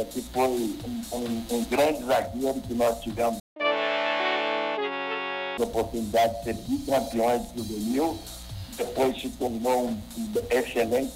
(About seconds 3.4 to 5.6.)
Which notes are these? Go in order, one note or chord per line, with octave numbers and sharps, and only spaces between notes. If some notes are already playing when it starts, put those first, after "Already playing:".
A2 E3 A3 D4 D5
F#4
C#3 F#3 C#4 G#4
A4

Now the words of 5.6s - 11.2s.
a oportunidade de ser bicampeões de juvenil, depois se tornou um excelente